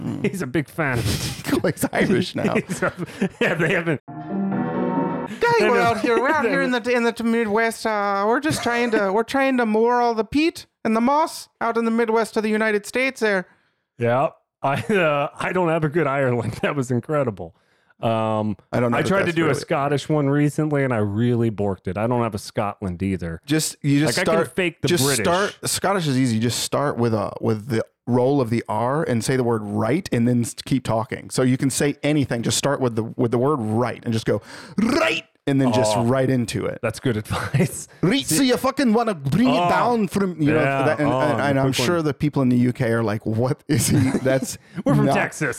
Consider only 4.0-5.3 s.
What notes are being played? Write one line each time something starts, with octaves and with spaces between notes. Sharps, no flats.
D#2
G3
E2
F#3
F#2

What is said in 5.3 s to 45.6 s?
They we're out here, we're out here in the in the Midwest. Uh, we're just trying to we're trying to moor all the peat and the moss out in the Midwest of the United States. There, Yeah, I uh, I don't have a good Ireland. That was incredible. Um, I don't know I tried to do a Scottish one recently, and I really borked it. I don't have a Scotland either. just you just Like, I can start fake the just British. start. Scottish is easy. Just start with a with the roll of the R and say the word right, and then keep talking. So you can say anything. Just start with the with the word right, and just go right, and then just Oh. right into it. That's good advice. Right, so you fucking want to bring Oh. it down from you know, Yeah, that, and, oh, and, and I'm quick sure the people in the UK are like, "What is he?" That's We're from Texas.